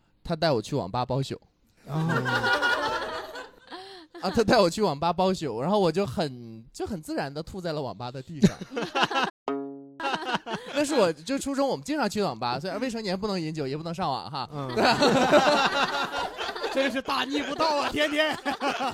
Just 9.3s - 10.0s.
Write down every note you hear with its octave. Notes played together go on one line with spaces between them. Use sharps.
C#3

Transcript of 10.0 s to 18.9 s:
那是我就初中我们经常去网吧，虽然未成年不能饮酒，也不能上网哈。嗯 对真是大逆不道啊！天天，